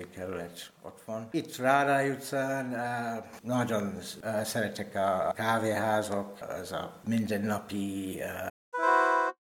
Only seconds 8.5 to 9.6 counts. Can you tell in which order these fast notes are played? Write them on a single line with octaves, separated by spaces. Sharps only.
B4 E4 C5 F#4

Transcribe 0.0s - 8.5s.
kerület ott van. Itt Rádály utcán nagyon szeretek a kávéházok, az a mindennapi